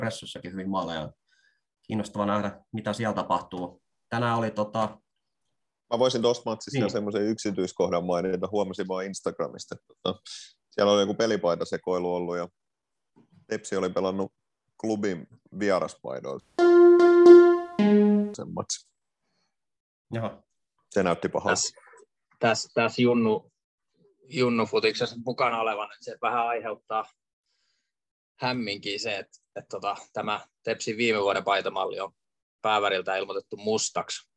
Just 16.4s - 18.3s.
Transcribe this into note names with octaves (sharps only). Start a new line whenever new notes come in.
F4
F4
F4
G#3